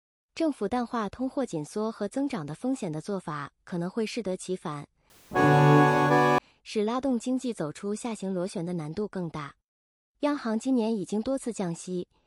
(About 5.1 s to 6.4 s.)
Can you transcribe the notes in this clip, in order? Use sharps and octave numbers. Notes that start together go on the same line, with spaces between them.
D3 B3 D4 F#4 C#5 G#5
B3 F#4 B4 D5 G#5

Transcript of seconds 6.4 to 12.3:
使拉动经济走出下行螺旋的难度更大。央行今年已经多次降息，